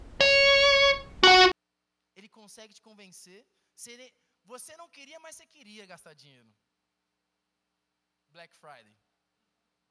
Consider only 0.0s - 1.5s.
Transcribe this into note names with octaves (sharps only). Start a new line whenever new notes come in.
C#5
F#4 F#5